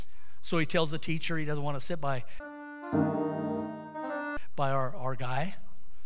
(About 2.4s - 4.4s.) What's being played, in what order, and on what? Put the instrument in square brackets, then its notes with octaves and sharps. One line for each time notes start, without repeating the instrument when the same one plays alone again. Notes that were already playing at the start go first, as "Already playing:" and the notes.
Already playing: [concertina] D4
F4
[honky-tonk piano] G2 D#3 A3 [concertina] D#4
[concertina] D#4
C4
D4